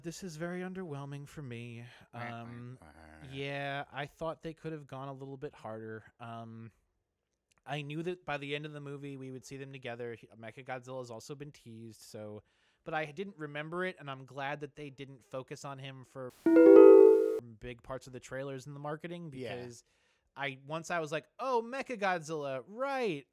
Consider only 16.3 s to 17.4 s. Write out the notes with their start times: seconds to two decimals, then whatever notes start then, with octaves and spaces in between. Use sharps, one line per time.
16.46 E4
16.56 B4
16.66 G4
16.76 A4